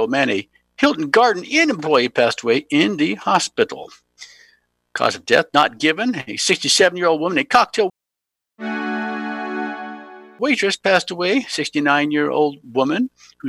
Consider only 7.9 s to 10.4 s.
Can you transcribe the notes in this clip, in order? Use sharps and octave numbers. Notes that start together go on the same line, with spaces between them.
A3 D4 F#4 F#5 G#5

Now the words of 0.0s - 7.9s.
old man, a Hilton Garden Inn employee, passed away in the hospital. Cause of death not given. A 67 year old woman, a cocktail